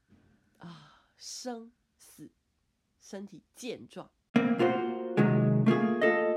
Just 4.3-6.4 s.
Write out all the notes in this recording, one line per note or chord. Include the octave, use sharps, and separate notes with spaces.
A#3 C4
A#3 F4 F#4 A#4 C5
C3 D#3 F#3 G#3
A3 A#3 F4 G#4
F4 A4 D#5